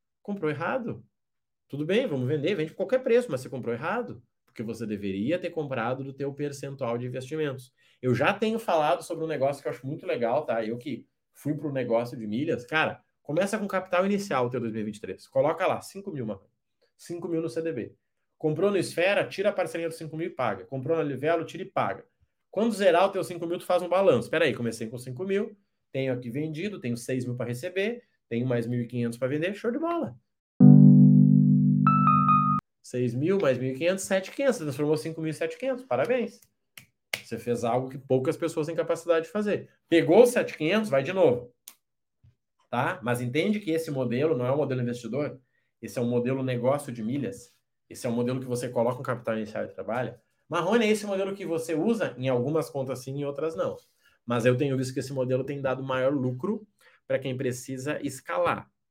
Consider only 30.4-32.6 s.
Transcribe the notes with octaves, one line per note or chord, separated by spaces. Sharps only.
D3 G3 B3
E6
D#6
D#6